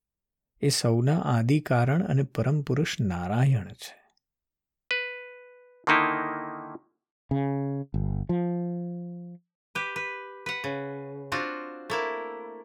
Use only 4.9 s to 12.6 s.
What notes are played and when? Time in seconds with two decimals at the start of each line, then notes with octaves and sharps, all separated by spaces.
4.91 B4
5.87 D3 D#3 A#3 D#4 E4
7.31 C#3
7.94 G1
8.29 F3
9.75 G4 B4
9.96 B4
10.46 B4 F#5
10.64 C#3
11.32 C4 D4 F4 F#4
11.90 A3 A#3 E4